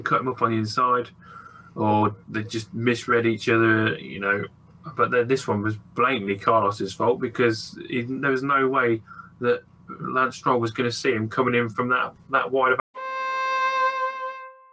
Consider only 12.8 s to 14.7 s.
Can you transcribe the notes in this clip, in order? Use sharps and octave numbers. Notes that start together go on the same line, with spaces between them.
C5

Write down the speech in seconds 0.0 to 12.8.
Cut him up on the inside, or they just misread each other. You know, but then this one was blatantly Carlos's fault because he, there was no way that Lance Stroll was going to see him coming in from that that wide of